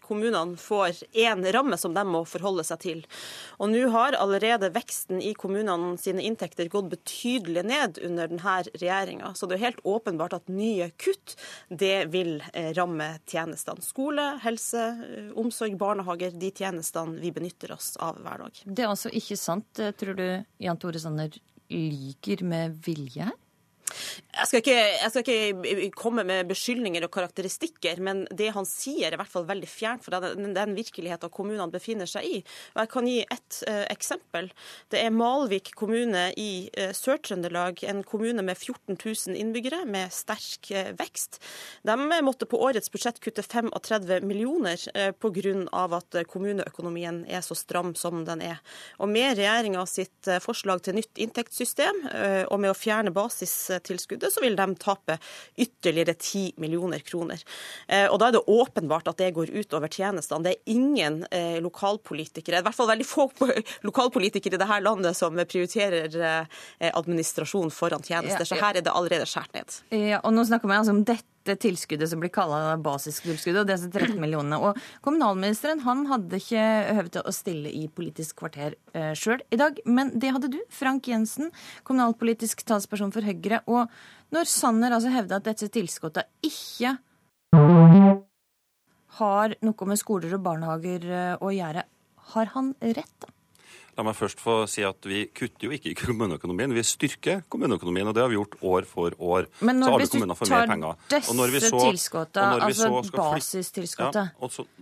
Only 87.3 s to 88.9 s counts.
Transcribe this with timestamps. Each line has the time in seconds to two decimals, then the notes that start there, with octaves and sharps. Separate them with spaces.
87.53 E3
87.57 D3
87.68 F3
87.76 E3
87.94 G3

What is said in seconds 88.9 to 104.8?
har noe med skoler og barnehager eh, å gjøre, har han rett, da? La meg først få si at Vi kutter jo ikke i kommuneøkonomien, vi styrker kommuneøkonomien. og Det har vi gjort år for år. Men når, hvis du tar disse tilskuddene, altså basistilskuddet ja, og, så,